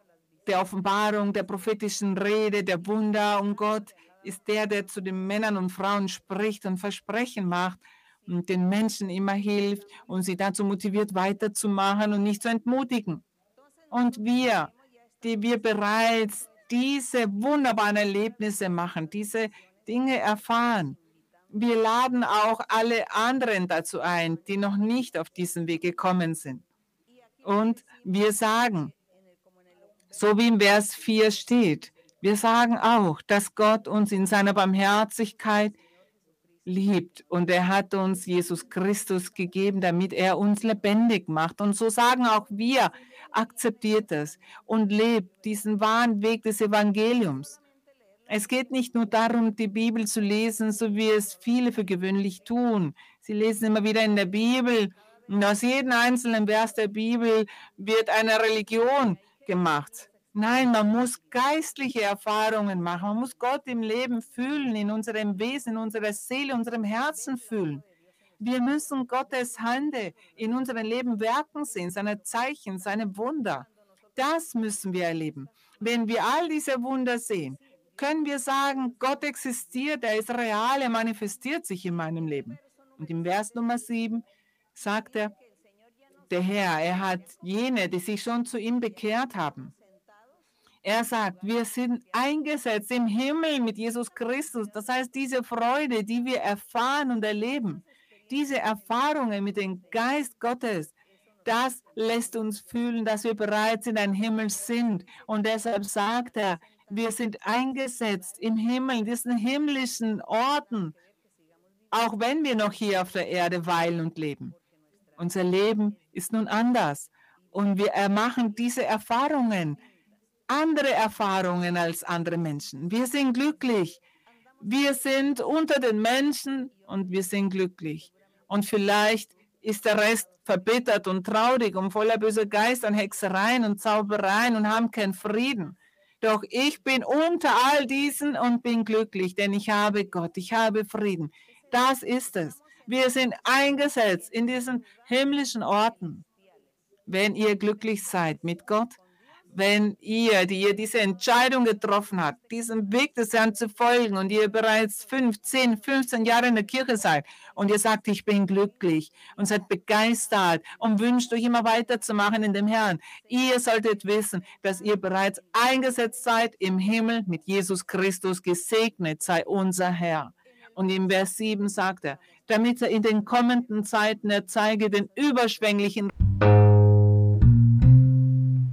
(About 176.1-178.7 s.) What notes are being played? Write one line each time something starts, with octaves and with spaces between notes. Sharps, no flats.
G2
G#2
A#2
C3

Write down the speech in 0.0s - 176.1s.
der Offenbarung, der prophetischen Rede, der Wunder. Und Gott ist der, der zu den Männern und Frauen spricht und Versprechen macht und den Menschen immer hilft und sie dazu motiviert, weiterzumachen und nicht zu entmutigen. Und wir die wir bereits diese wunderbaren Erlebnisse machen, diese Dinge erfahren. Wir laden auch alle anderen dazu ein, die noch nicht auf diesen Weg gekommen sind. Und wir sagen So wie im Vers 4 steht. Wir sagen auch, dass Gott uns in seiner Barmherzigkeit liebt und er hat uns Jesus Christus gegeben, damit er uns lebendig macht. Und so sagen auch wir, akzeptiert es und lebt diesen wahren Weg des Evangeliums. Es geht nicht nur darum, die Bibel zu lesen, so wie es viele für gewöhnlich tun. Sie lesen immer wieder in der Bibel und aus jedem einzelnen Vers der Bibel wird eine Religion gemacht. Nein, man muss geistliche Erfahrungen machen. Man muss Gott im Leben fühlen, in unserem Wesen, in unserer Seele, in unserem Herzen fühlen. Wir müssen Gottes Hände in unserem Leben werken sehen, seine Zeichen, seine Wunder. Das müssen wir erleben. Wenn wir all diese Wunder sehen, können wir sagen, Gott existiert, er ist real, er manifestiert sich in meinem Leben. Und im Vers Nummer 7 sagt er, der Herr, er hat jene, die sich schon zu ihm bekehrt haben, er sagt, wir sind eingesetzt im Himmel mit Jesus Christus. Das heißt, diese Freude, die wir erfahren und erleben, diese Erfahrungen mit dem Geist Gottes, das lässt uns fühlen, dass wir bereits in ein Himmel sind. Und deshalb sagt er, wir sind eingesetzt im Himmel, in diesen himmlischen Orten, auch wenn wir noch hier auf der Erde weilen und leben. Unser Leben ist nun anders. Und wir machen diese Erfahrungen andere Erfahrungen als andere Menschen. Wir sind glücklich. Wir sind unter den Menschen und wir sind glücklich. Und vielleicht ist der Rest verbittert und traurig und voller böser Geist an Hexereien und Zaubereien und haben keinen Frieden. Doch ich bin unter all diesen und bin glücklich, denn ich habe Gott, ich habe Frieden. Das ist es. Wir sind eingesetzt in diesen himmlischen Orten. Wenn ihr glücklich seid mit Gott, wenn ihr, die ihr diese Entscheidung getroffen habt, diesem Weg des Herrn zu folgen und ihr bereits 15, 15 Jahre in der Kirche seid und ihr sagt, ich bin glücklich und seid begeistert und wünscht euch immer weiterzumachen in dem Herrn, ihr solltet wissen, dass ihr bereits eingesetzt seid im Himmel mit Jesus Christus. Gesegnet sei unser Herr. Und im Vers 7 sagt er, damit er in den kommenden Zeiten erzeige den überschwänglichen